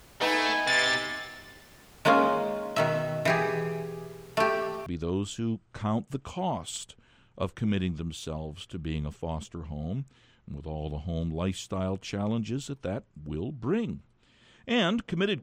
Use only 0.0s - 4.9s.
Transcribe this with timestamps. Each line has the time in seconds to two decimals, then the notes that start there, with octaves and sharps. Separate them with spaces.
0.21 A3 B3 D#4 G#5
0.67 C3 A6
2.05 G#3 A#3 C#4 D#4 F4
2.76 B2 D#3 E5
3.25 E3 G4 G#4
4.37 A3 G4